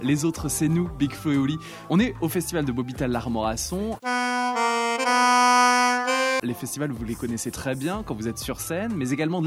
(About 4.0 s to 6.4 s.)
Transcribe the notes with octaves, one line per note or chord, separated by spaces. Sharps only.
B3
A#3
C4
B3
C4